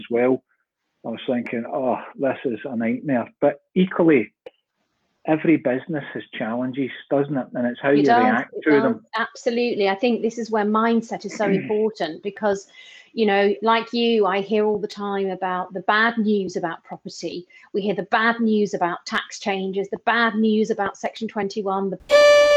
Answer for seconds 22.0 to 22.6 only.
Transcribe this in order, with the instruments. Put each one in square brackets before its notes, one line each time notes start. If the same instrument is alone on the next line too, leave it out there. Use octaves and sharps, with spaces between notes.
[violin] D5